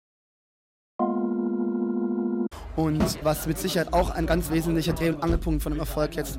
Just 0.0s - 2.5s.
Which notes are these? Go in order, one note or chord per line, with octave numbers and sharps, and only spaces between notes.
G#3 A#3 B3 F4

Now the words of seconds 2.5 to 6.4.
Und was mit Sicherheit auch ein ganz wesentlicher Dreh- und Angelpunkt von dem Erfolg jetzt